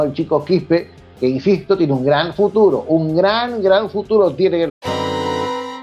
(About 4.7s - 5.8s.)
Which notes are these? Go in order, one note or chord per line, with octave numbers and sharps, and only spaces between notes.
F#2 D3 C4 D#4 B4 A#5 B5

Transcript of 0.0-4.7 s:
El chico Quispe, que insisto, tiene un gran futuro, un gran, gran futuro tiene en